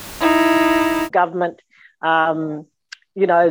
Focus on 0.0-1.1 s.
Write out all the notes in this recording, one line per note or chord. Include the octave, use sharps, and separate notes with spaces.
D#4 E4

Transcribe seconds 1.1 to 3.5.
government. Um, you know